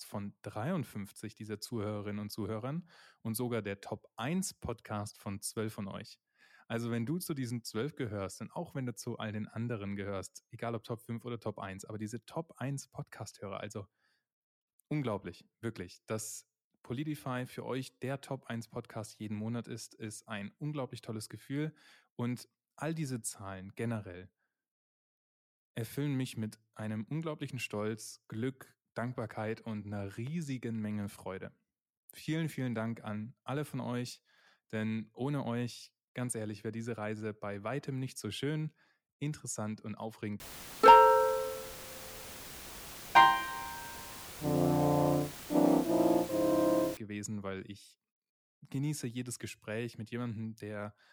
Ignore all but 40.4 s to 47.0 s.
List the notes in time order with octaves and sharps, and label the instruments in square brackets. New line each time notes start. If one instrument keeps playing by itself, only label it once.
[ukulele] A4 C5 A#5
[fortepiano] G5 A#5 C6
[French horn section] F2 D3
E3 F#3 A#3 C4 D4
A#2 F3 C#4 D#4 E4
G#2 C#3 F3 D#4 E4 C5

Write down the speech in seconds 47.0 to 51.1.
gewesen, weil ich genieße jedes Gespräch mit jemandem, der